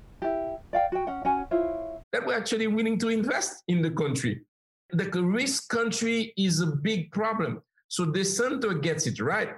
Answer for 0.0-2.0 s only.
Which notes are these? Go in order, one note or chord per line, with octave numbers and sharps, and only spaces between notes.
E4 G4
D5 F5 G5
F#4 G5
C#4 F#5
C#4 F#4 F#5 G#5
E4 F4 C5 C#5